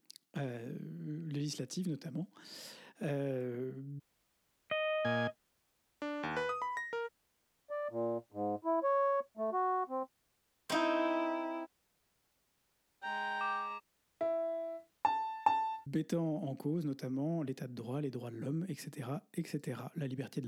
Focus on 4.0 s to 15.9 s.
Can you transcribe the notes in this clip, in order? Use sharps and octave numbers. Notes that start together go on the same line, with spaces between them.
D#5
A#2 G#5
D4
D#2
B4
D#6
B5
A#6
A#4
D5
A#2
G#2
E4
C#5
A3
F#4
C4
C4 D#4 E4
G#3 G5 A#5
D6
E4
A5
A5